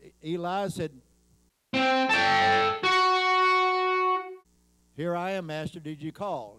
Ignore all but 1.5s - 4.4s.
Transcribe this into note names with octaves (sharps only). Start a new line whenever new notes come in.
C4
A4 G5
F#4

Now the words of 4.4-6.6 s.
Here I am, Master. Did you call?